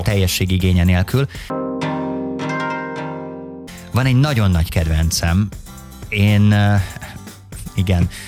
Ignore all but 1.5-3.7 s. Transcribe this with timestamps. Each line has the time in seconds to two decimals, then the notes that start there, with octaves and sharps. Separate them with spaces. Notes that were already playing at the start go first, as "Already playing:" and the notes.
Already playing: F2 D#3 G3 C4
1.81 F2 D#3 G3
2.39 F2 D#3 G3
2.49 C5
2.60 A#4
2.70 C5
2.96 F2 D#3 G3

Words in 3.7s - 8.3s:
Van egy nagyon nagy kedvencem. Én, igen,